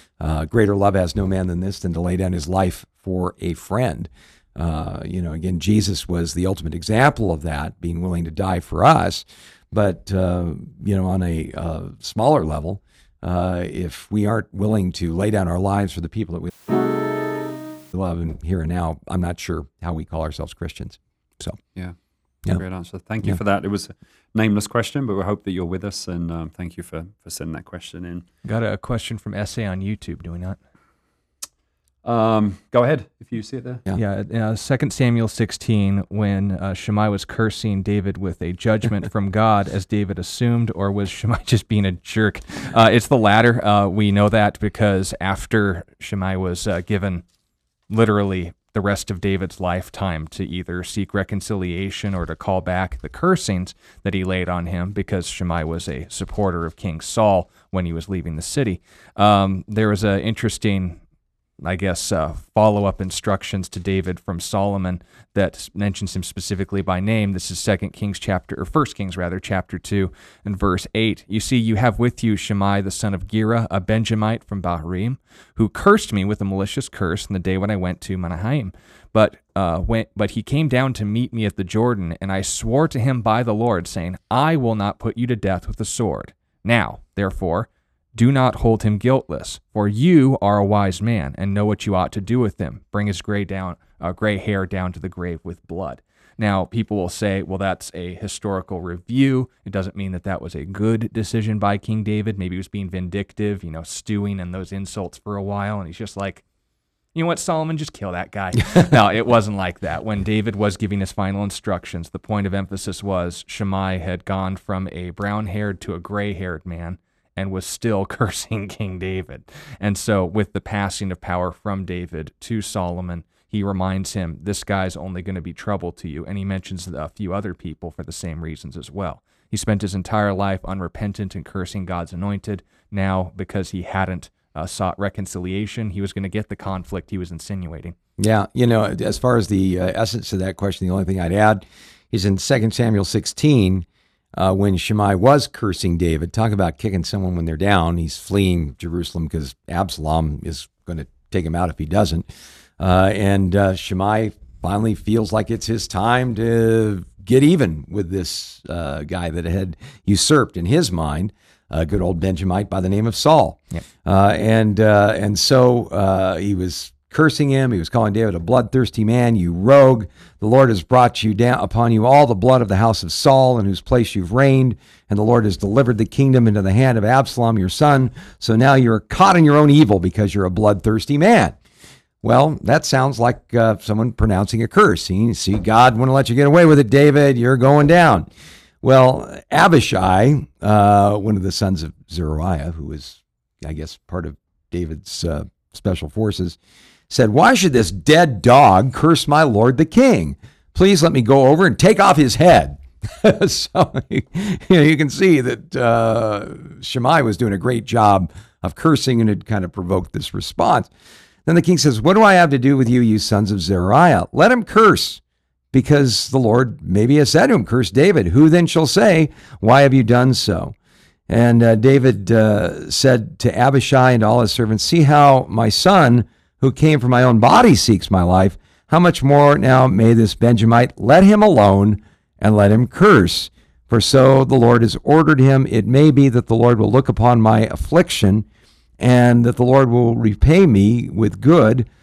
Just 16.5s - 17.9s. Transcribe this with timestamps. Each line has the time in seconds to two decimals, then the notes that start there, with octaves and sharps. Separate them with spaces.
16.68 C3 G3 A3 D#4 F#4 G#4 A4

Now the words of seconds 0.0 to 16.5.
Uh, greater love has no man than this than to lay down his life for a friend. Uh, you know, again, Jesus was the ultimate example of that, being willing to die for us. But, uh, you know, on a uh, smaller level, uh, if we aren't willing to lay down our lives for the people that we